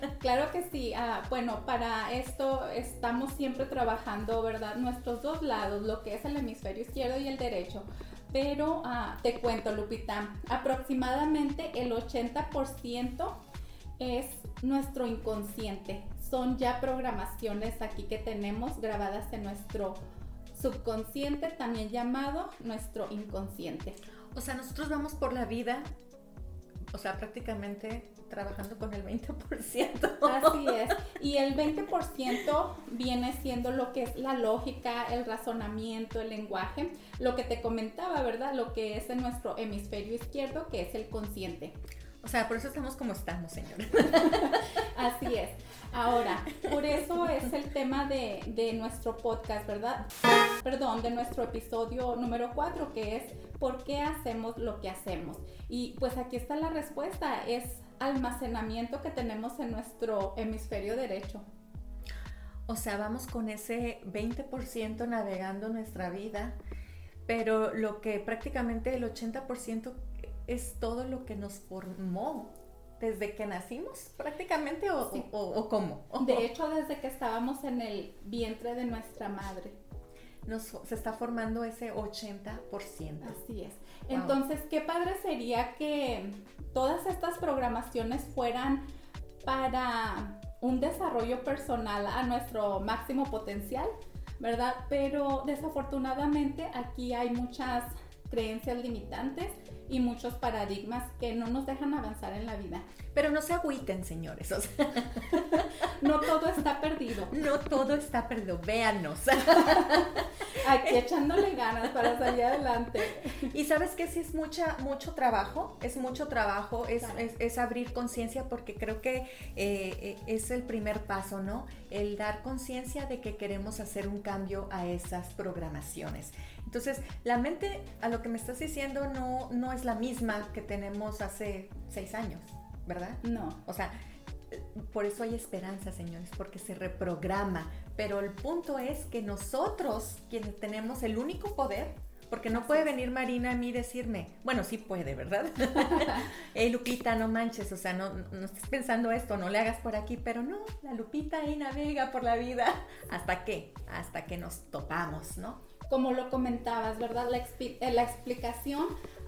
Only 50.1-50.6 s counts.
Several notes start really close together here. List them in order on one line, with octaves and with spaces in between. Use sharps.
A#3 A#4 G#4